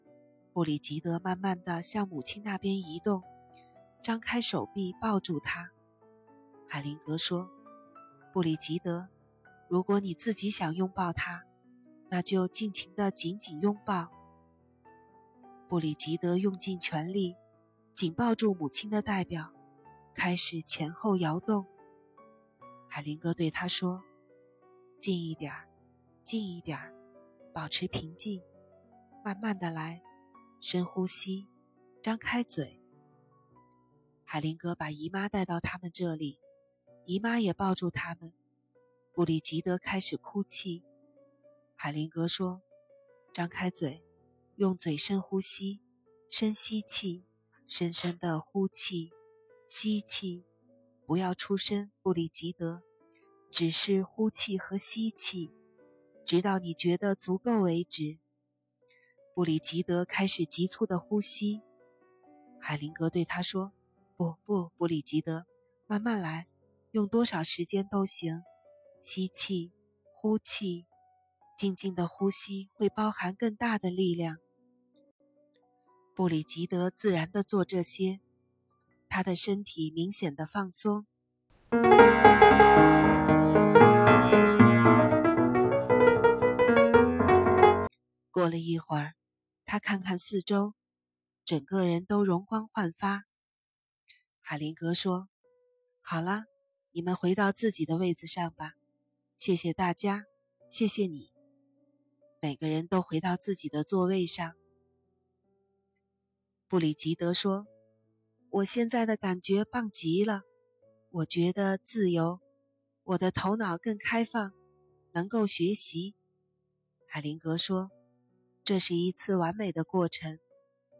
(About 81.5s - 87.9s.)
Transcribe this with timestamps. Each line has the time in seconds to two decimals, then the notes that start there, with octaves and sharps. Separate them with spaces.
81.72 A#3
81.84 F#4
81.91 G#4
81.98 C#2 A#4
82.24 C#2 G#4
82.42 G#4
82.51 C#2
82.60 G#4
82.77 D#3
83.03 E1
83.28 D#3
83.55 G#3
83.75 A#4
83.80 A#2 G#4
84.07 B1
84.32 G#3
84.59 A#2
84.85 B1 E4
84.98 D#4
85.11 B1 D#4
85.24 E4
85.37 B2 E4
85.55 F#4
85.64 B1
85.72 C#5
85.90 B1 B4
86.00 B4
86.07 A#4
86.16 B1
86.24 A#4
86.41 B1 B4
86.59 B4
86.68 A#3
86.76 C#5
86.94 E2 A#4
87.19 F#1
87.28 F#4
87.46 F#1 F#4
87.58 F#4
87.63 G#4